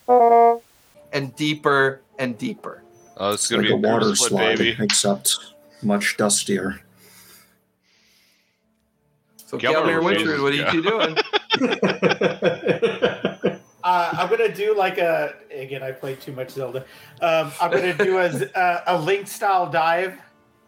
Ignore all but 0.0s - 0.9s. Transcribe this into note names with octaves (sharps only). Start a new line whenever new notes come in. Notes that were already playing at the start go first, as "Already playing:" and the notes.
B3
A#3
A#3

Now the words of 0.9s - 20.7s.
and deeper and deeper. Oh, this is Like gonna a be a water split, slide, baby. except much dustier. So, Gelmir Gelmir, Wintrude, what are you two doing? Uh, I'm gonna do like a again. I played too much Zelda. Um, I'm gonna do a a, a link style dive,